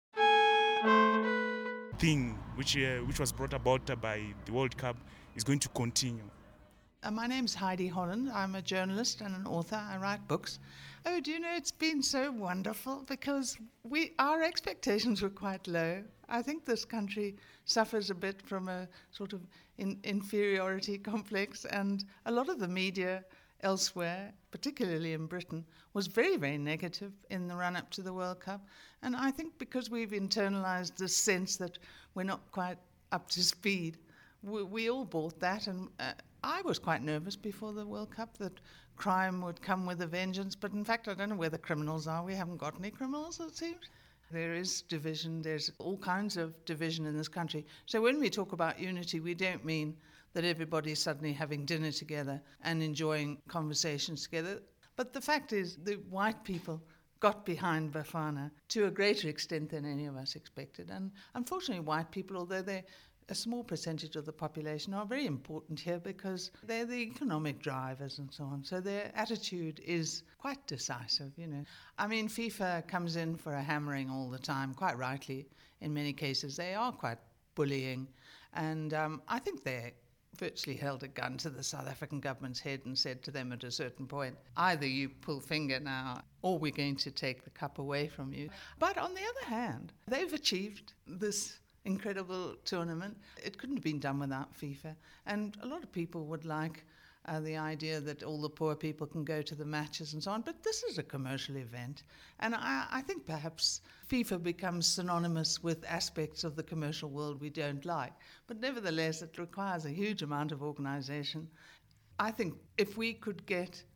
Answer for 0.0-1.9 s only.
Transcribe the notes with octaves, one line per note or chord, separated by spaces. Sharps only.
A4 G#5
A3 C5
B4